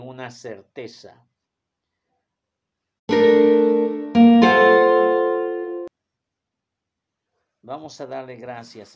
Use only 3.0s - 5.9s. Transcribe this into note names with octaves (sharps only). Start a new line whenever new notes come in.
A3 D4 A#4
A#3
F4 A4 C5 F#5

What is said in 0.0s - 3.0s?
una certeza.